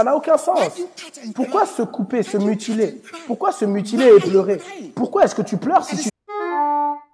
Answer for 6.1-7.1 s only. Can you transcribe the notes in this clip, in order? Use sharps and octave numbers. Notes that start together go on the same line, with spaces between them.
G#4
F4
D4